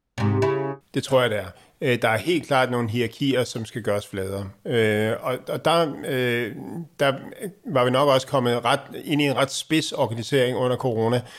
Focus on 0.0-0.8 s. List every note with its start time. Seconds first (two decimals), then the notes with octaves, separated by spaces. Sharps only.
0.18 G#2 C3
0.42 C#3 E4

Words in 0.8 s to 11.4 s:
Det tror jeg, det er. Øh, der er helt klart nogle hierarkier, som skal gøres fladere. Øh, og, og der, øh, der var vi nok også kommet ret, ind i en ret spids organisering under corona,